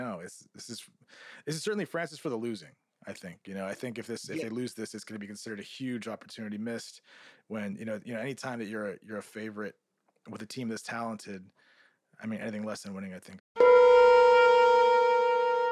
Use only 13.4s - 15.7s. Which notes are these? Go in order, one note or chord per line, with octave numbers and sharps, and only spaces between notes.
A#4 B4